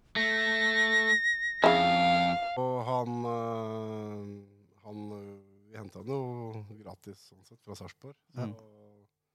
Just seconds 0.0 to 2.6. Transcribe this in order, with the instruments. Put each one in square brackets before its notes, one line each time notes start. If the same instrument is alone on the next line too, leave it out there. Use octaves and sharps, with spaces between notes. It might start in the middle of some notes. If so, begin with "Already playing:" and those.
[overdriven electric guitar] A3 [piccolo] A#6
[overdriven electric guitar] F2 [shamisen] C#3 E4 [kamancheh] F5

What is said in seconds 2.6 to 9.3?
Han, øh, han øh, Vi henta han jo gratis sånn sett fra Sarpsborg. Så, Mm.